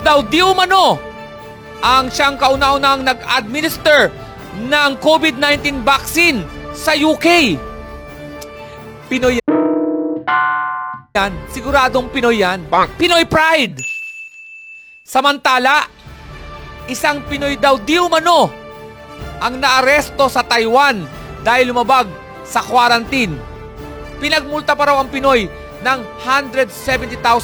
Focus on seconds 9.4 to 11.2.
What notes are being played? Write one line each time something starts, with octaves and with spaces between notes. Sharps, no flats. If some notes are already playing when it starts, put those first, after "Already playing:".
D4 D#4 F4 A#4 B4 E5
F#5 A5 C6 D6 F6 F#6